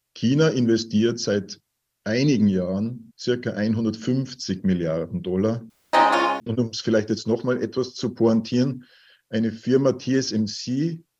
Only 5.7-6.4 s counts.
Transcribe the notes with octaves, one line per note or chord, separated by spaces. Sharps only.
C#3 F3 G#3 C4 D#4
C#4 F4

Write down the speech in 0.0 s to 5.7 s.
China investiert seit einigen Jahren circa 150 Milliarden Dollar.